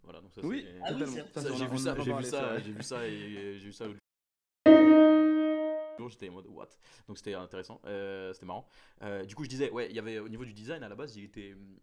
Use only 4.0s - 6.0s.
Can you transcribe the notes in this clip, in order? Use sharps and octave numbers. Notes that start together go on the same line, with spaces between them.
D#4